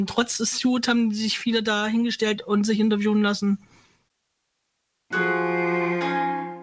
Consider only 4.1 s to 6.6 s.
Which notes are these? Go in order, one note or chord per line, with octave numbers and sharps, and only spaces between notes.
F3 F#4 G#4 C6
C#4 D#4 G#5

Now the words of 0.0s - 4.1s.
Trotz des Suit haben sich viele da hingestellt und sich interviewen lassen.